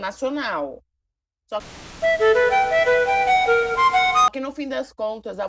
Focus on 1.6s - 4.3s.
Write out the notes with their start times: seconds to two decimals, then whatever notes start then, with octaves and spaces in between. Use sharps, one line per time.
2.02 E5
2.20 A4
2.35 B4
2.51 G5
2.70 E5
2.86 B4
3.07 G5
3.27 F#5
3.47 A#4
3.77 C6
3.93 F#5
4.15 D#6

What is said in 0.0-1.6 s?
nacional. Só